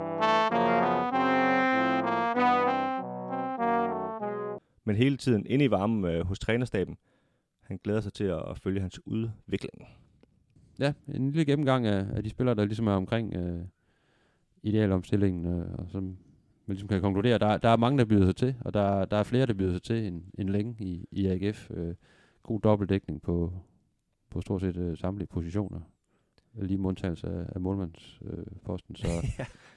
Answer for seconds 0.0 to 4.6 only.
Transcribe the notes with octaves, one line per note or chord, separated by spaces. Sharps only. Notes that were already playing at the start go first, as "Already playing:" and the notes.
Already playing: G2 E3
A3
F#2 C#3 F3 A#3
B3
F#2 C#3 F#3 C4
A2 F3
A#3
G2 E3 B3
C4
B2 F#3
C4
F#2 D#3 F#3 A#3
A3
B2 F#3 G#3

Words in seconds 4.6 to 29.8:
men hele tiden inde i varmen øh, hos trænerstaben. Han glæder sig til at følge hans udvikling. Ja, en lille gennemgang af, af de spillere, der ligesom er omkring øh, idealomstillingen, øh, og som man ligesom kan konkludere, der, der er mange, der byder sig til, og der, der er flere, der byder sig til end, end længe i, i AGF. Øh, god dobbeltdækning på, på stort set øh, samtlige positioner. Lige modtagelse af, af målmandsposten. Øh, så ja.